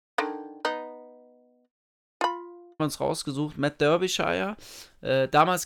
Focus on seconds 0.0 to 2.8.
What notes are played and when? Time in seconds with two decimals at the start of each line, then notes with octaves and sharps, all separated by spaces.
0.18 D3 D#3
0.65 B3 D#4
2.21 F4 B5